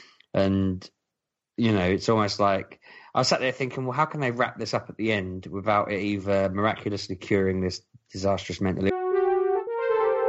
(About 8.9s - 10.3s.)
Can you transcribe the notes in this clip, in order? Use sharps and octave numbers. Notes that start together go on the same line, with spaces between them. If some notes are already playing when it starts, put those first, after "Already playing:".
Already playing: F#4
G4
A4
A#4
C5
A4
G4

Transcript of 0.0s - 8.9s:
and you know, it's almost like I sat there thinking, well, how can they wrap this up at the end without it either miraculously curing this disastrous mental